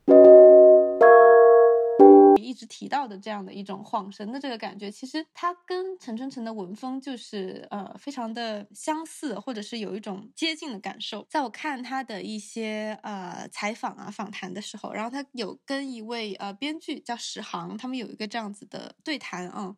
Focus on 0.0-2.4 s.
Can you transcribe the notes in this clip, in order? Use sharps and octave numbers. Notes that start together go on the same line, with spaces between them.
C#4 F#4 B4 D#5
F#4 D#5
A#4 E5 F5 C#6 G#6
D4 G4 B4 G5